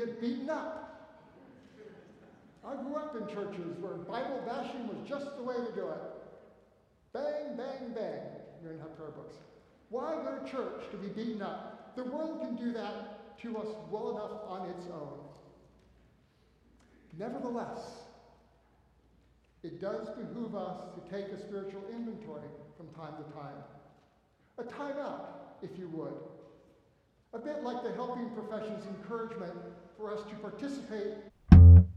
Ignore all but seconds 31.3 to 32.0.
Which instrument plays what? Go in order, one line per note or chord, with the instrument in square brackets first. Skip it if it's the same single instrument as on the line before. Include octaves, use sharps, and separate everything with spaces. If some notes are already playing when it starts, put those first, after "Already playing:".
[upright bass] F2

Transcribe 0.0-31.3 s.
get beaten up? I grew up in churches where Bible bashing was just the way to do it. Bang, bang, bang. You're in her prayer books. Why go to church to be beaten up? The world can do that to us well enough on its own. Nevertheless, it does behoove us to take a spiritual inventory from time to time. A timeout, if you would. A bit like the helping profession's encouragement for us to participate